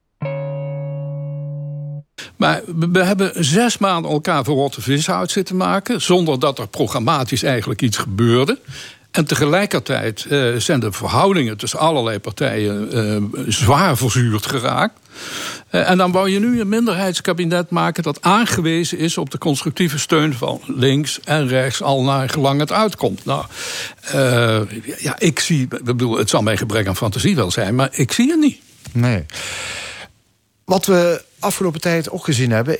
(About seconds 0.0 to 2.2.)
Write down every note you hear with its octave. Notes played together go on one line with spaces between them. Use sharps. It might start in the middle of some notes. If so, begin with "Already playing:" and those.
D3 C#5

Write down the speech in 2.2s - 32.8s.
Maar we, hebben zes maanden elkaar voor rotte vis zitten maken... zonder dat er programmatisch eigenlijk iets gebeurde... En tegelijkertijd eh, zijn de verhoudingen tussen allerlei partijen eh, zwaar verzuurd geraakt. En dan wou je nu een minderheidskabinet maken dat aangewezen is op de constructieve steun van links en rechts, al naar gelang het uitkomt. Nou, ja, ik zie, ik bedoel, het zal mijn gebrek aan fantasie wel zijn, maar ik zie het niet. Nee. Wat we afgelopen tijd ook gezien hebben...